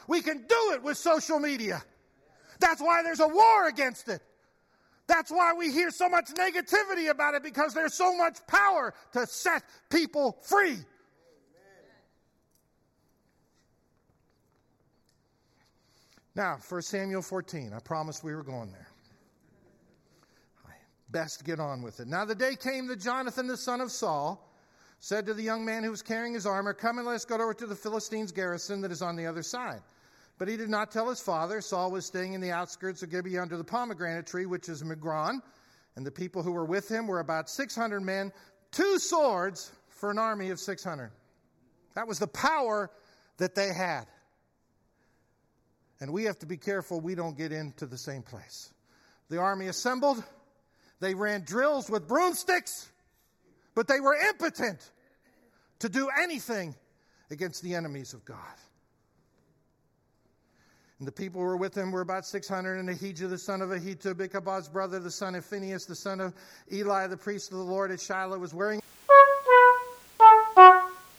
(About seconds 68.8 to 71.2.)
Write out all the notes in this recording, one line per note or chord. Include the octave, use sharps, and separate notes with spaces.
C#5
B4
A4
F#4